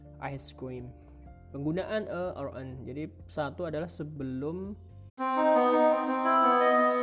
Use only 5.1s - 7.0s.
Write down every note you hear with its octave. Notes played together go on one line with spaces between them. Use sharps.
C4
D#4
B3
D#4
C4
C4
E4
B3
D#5
B3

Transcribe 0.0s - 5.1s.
ice cream. Penggunaan a or an. Jadi satu adalah sebelum